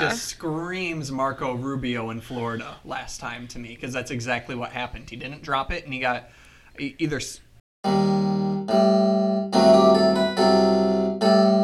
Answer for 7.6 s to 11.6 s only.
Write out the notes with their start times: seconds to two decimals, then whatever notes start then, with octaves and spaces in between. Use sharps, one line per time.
7.84 D#2 D#3 G3
8.69 A2 G3
9.53 C2 C3 D#3 F#3 A3 F#4
9.74 G4
9.95 A4
10.16 B4
10.37 C2 C3 F#3 A4
11.21 A2 G3 A4